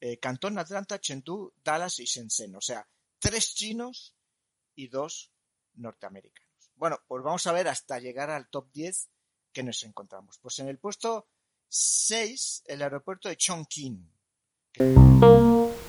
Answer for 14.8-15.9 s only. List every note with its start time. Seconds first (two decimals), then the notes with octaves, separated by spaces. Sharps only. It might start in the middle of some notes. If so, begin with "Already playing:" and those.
Already playing: C3
14.96 C2
15.22 A#3